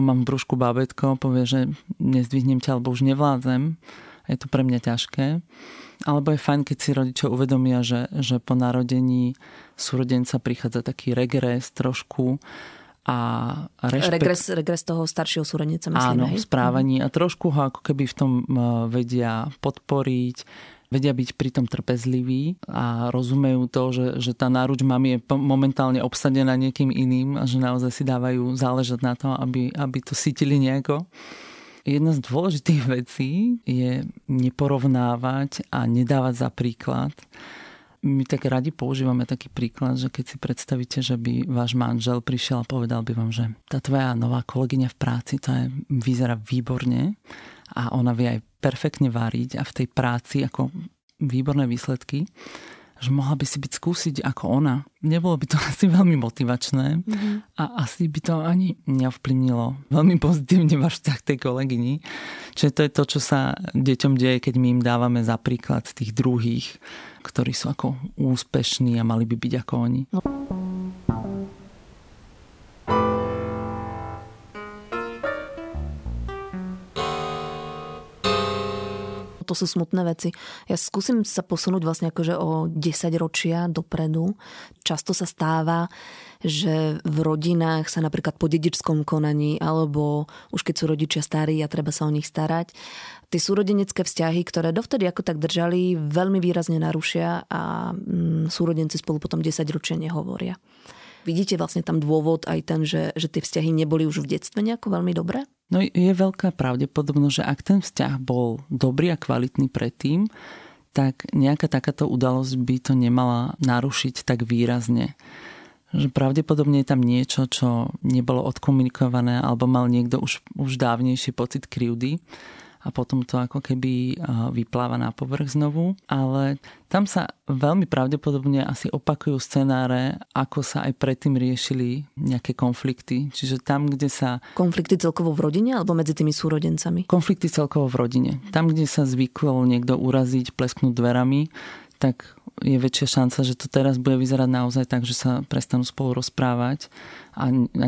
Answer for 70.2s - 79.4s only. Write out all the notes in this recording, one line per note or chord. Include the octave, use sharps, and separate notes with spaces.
C#4
F#3
A2
G3
F1 A2 B4 B5 D6
G#3
A#3 F4 E6
D#4 C#5 D5 F6 A6
E4
D2
A#1
G4
F#3
D#2 D3 D#3
G2 C3 G#3 D#4 C5 A5